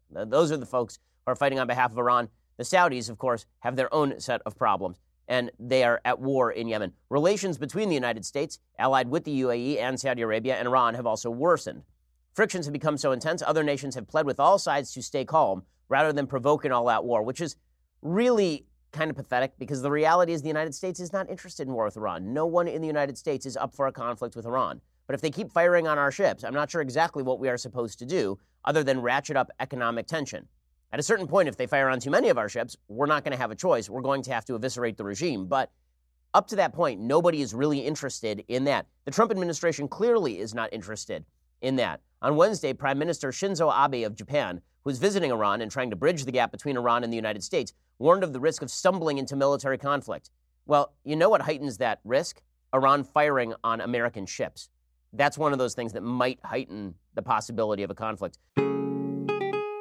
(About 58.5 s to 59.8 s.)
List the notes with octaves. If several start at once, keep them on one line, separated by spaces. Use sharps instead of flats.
C#3 F#3 A3 C#4 G#4
G#4
G4
G#4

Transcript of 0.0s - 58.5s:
Those are the folks who are fighting on behalf of Iran. The Saudis, of course, have their own set of problems, and they are at war in Yemen. Relations between the United States, allied with the UAE and Saudi Arabia and Iran, have also worsened. Frictions have become so intense, other nations have pled with all sides to stay calm rather than provoke an all out war, which is really kind of pathetic because the reality is the United States is not interested in war with Iran. No one in the United States is up for a conflict with Iran. But if they keep firing on our ships, I'm not sure exactly what we are supposed to do other than ratchet up economic tension. At a certain point, if they fire on too many of our ships, we're not going to have a choice. We're going to have to eviscerate the regime. But up to that point, nobody is really interested in that. The Trump administration clearly is not interested in that. On Wednesday, Prime Minister Shinzo Abe of Japan, who is visiting Iran and trying to bridge the gap between Iran and the United States, warned of the risk of stumbling into military conflict. Well, you know what heightens that risk? Iran firing on American ships that's one of those things that might heighten the possibility of a conflict.